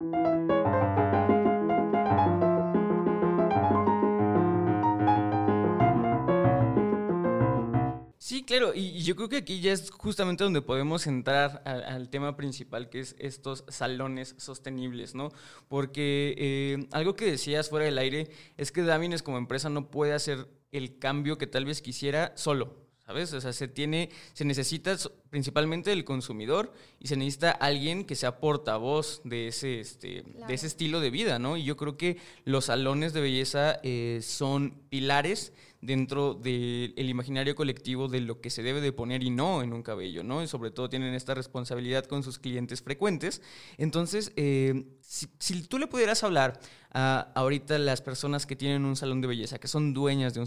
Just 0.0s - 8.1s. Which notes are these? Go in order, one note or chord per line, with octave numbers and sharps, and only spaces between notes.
E3
E3 F5
E5
E3
G#3 C#5
G2
C5
G2
G2 G#4
G#3 G5
G#3 F5
G#3 F5
E3
F5
G#3
G#3 F5
G5
G2
G#5
F3
F3 E5
F3
G#3
F3
G#3
F3
G#3 E5
G5
G2
G#5
G#3 C6
G#3 A#5
G#3
G#2
F3
G#2
G#2
G#2 A#5
G#2
G#5
G#2
G#2 G5
G#3
F3
C2 F5
A#2
F5
C2
F3 C#5
C2
C2
G#3
G#3
F3
A#2 C5
C2
A#2
C2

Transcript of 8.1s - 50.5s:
Sí, claro, y, yo creo que aquí ya es justamente donde podemos entrar al tema principal, que es estos salones sostenibles, ¿no? Porque eh, algo que decías fuera del aire es que Davines como empresa no puede hacer el cambio que tal vez quisiera solo. ¿Sabes? O sea, se tiene, se necesita principalmente el consumidor y se necesita alguien que sea portavoz de ese, este, de ese estilo de vida, ¿no? Y yo creo que los salones de belleza eh, son pilares dentro del imaginario colectivo de lo que se debe de poner y no en un cabello, ¿no? Y sobre todo tienen esta responsabilidad con sus clientes frecuentes. Entonces, eh, si, tú le pudieras hablar a ahorita las personas que tienen un salón de belleza, que son dueñas de un